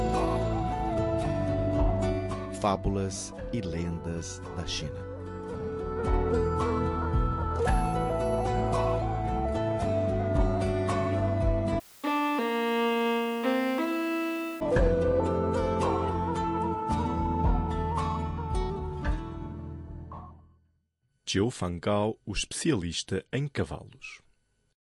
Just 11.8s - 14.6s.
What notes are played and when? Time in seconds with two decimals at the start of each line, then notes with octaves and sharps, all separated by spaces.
12.04 D4
12.39 A#3
13.44 C4
13.78 E4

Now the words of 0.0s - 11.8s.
Fábulas e lendas da China.